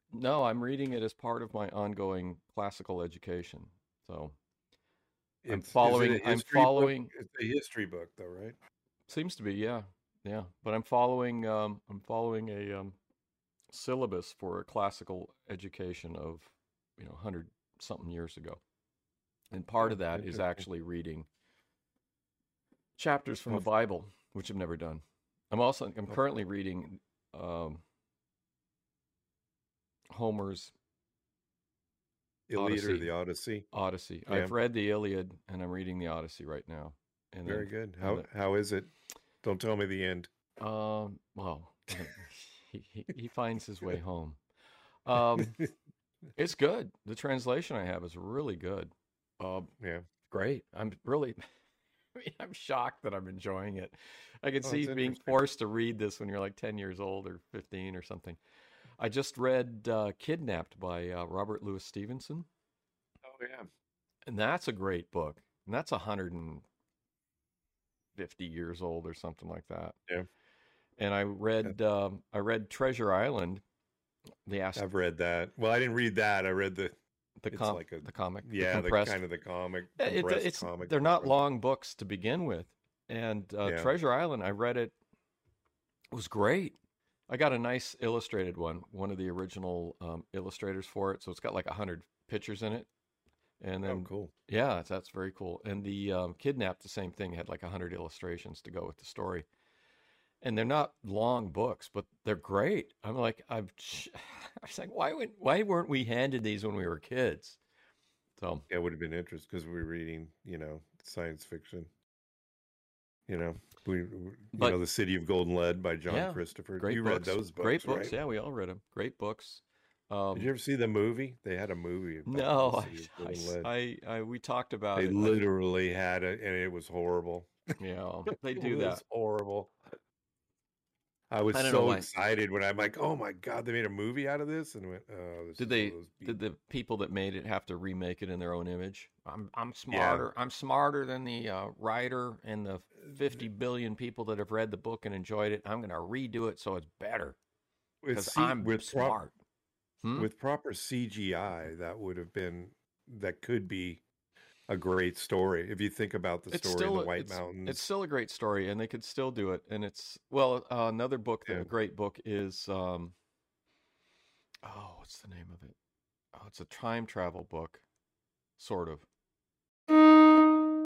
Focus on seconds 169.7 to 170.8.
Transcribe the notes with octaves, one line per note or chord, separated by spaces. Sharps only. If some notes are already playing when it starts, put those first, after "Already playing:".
D#4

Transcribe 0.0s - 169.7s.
No, I'm reading it as part of my ongoing classical education. So I'm It's- it following- a I'm history book? following- It's a history book, though, right? seems to be, yeah, yeah. But I'm following. Um, I'm following a um, syllabus for a classical education of you know hundred something years ago, and part of that is actually reading chapters from the Oh. Bible, which I've never done. I'm also I'm currently reading um, Homer's Iliad or the Odyssey. Odyssey. Yeah. I've read the Iliad and I'm reading the Odyssey right now. And Very then, good. How and how is it? Don't tell me the end. Um, well, he, he he finds his way home. Um, it's good. The translation I have is really good. Um, Yeah. great. I'm really. I mean, I'm shocked that I'm enjoying it. I can Oh, see being forced to read this when you're like 10 years old or 15 or something. I just read uh, "Kidnapped" by uh, Robert Louis Stevenson. Oh yeah. And that's a great book. And that's 150 years old or something like that. Yeah. And I read um, I read Treasure Island, the ast- I've read that. Well, I didn't read that. I read the the it's com- like a- the comic yeah, the compressed. kind of the comic. It- it- compressed it's comic. they're not long books to begin with. And uh, Yeah. Treasure Island, I read it. It was great. I got a nice illustrated one, one of the original um, illustrators for it. So it's got like hundred pictures in it. And Oh, then cool. Yeah, that's, very cool. And the um, kidnapped, the same thing, had like hundred illustrations to go with the story. And they're not long books, but they're great. I'm like, I'm, I was like, why would, why weren't we handed these when we were kids? So Yeah, it would have been interesting because we were reading, you know, science fiction. You know, we, you But- know, the City of Gold and Lead by John Yeah, Christopher. great you books. read those books, great books. right? Yeah, we all read them. Great books. Um, Did you ever see the movie? They had a movie. About no, I, of Gold and Lead. I, I, I, we talked about it. they it. literally had it, and it was horrible. yeah, they It do was that. horrible. I was I so excited when I'm like, "Oh my god, they made a movie out of this!" And went, "Oh, this Did is they? one of those B- Did the people that made it have to remake it in their own image? I'm I'm smarter. I'm smarter than the uh, writer and the 50 billion people that have read the book and enjoyed it. I'm going to redo it so it's better with because C- I'm with prop- smart. Hmm? with proper CGI, that would have been that could be a great story if you think about the it's story still in the White it's, Mountains. It's still a great story, and they could still do it. And it's well, uh, another book, that, Yeah. a great book is um, oh, what's the name of it? Oh, it's a time travel book, sort of.